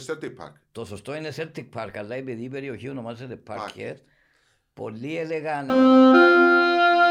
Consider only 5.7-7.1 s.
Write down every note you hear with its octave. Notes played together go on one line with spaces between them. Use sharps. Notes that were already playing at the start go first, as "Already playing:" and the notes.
Already playing: C4
F4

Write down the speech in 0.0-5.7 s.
Celtic Park. Το σωστό είναι Celtic Park, αλλά επειδή η περιοχή ονομάζεται Parkhead. Parkhead, πολλοί έλεγαν